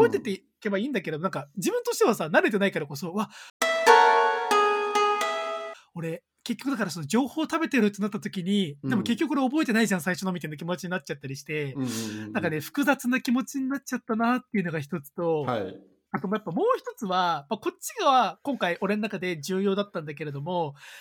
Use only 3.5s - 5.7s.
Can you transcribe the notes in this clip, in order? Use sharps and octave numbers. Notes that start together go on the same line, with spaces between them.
E5
A4 A#4 C#5 F#5
G#4
G#4
E5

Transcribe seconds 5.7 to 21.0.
俺、結局だからその情報食べてるってなった時に、うん。でも結局これ覚えてないじゃん、最初のみたいな気持ちになっちゃったりして、うんうんうんなんかね、複雑な気持ちになっちゃったなっていうのが一つと、はい。あと、やっぱもう一つは、まあ、こっちが今回俺の中で重要だったんだけれども、